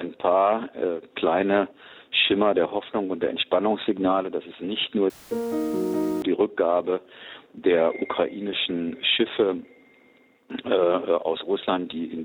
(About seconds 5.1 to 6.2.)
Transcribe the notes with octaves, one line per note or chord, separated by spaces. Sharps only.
A#3
D#4
F#3
D#4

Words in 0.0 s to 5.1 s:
ein paar äh, kleine Schimmer der Hoffnung und der Entspannungssignale. Das ist nicht nur